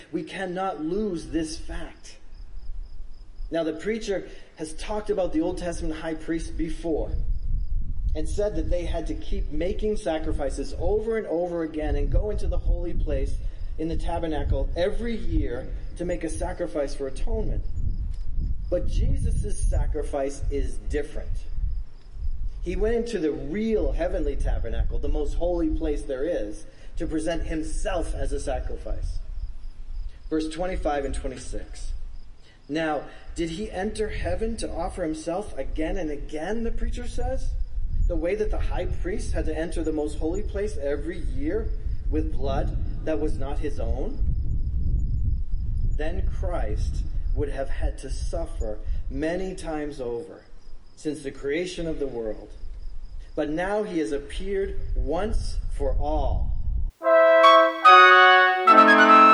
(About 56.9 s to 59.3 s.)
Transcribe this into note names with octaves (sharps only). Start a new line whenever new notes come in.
E4 C5 E5
C#6
F#4 C#5 F#5 D#6
A3 C4 D#4 E6
E6
G#6
F#6
E6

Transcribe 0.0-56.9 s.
We cannot lose this fact. Now the preacher has talked about the Old Testament high priest before and said that they had to keep making sacrifices over and over again and go into the holy place in the tabernacle every year to make a sacrifice for atonement. But Jesus' sacrifice is different. He went into the real heavenly tabernacle, the most holy place there is, to present himself as a sacrifice. Verse 25 and 26. Now, did he enter heaven to offer himself again and again, the preacher says? The way that the high priest had to enter the most holy place every year with blood that was not his own? Then Christ would have had to suffer many times over since the creation of the world. But now he has appeared once for all